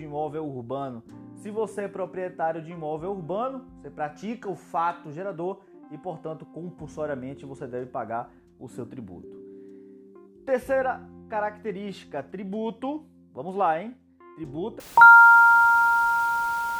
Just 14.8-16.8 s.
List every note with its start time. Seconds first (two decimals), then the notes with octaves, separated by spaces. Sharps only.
14.97 A#5 F6